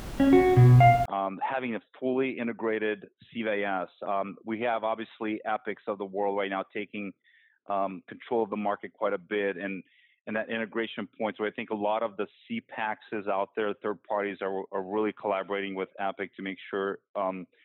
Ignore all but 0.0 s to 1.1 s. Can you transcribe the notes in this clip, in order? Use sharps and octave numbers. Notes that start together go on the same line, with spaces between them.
C#4
F#4
B2
F5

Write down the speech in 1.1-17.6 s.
Um, having a fully integrated CVIS, um, we have obviously Epics of the world right now taking um, control of the market quite a bit, and and that integration point. So I think a lot of the CPACs out there, third parties are, are really collaborating with Epic to make sure um,